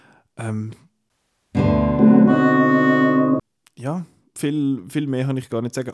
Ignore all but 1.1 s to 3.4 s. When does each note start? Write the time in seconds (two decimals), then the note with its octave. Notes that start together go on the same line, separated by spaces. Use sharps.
1.55 D2 B2 D3 C5
1.99 F#3 A3 C4 F#4
2.28 C4 D#4 F#4